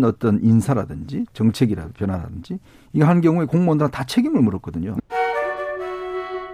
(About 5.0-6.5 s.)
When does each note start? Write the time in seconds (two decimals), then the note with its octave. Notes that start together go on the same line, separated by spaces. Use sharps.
5.11 A#4 F#5
5.34 D5
5.45 F#4
5.57 D5
5.79 F#4 E5
6.13 F#4